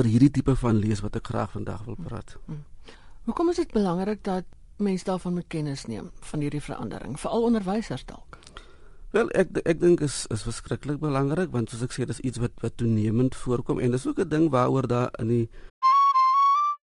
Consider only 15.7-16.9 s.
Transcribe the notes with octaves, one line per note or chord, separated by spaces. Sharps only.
C6
C#6
C6
C#6
D6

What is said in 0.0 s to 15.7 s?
hierdie tipe van lees wat ek graag vandag wil praat. Hmm. Hoekom is dit belangrik dat mense daarvan moet kennis neem van hierdie verandering, veral onderwysers dalk? Wel, ek ek dink is is verskriklik belangrik want soos ek sê dis iets wat wat toenemend voorkom en dis ook 'n ding waaroor daar in die